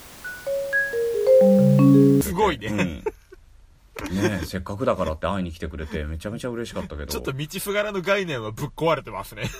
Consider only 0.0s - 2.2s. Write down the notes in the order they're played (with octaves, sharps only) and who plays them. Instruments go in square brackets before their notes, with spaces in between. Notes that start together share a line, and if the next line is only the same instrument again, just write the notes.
[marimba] F#6
C#5
G#6
A#4
G#4
C5
G3
C#3
C#4
G#4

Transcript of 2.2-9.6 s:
すごいね。うんねえせっかくだからって会いに来てくれて、めちゃめちゃ嬉しかったけど。ちょっと道すがらの概念はぶっ壊れてますね。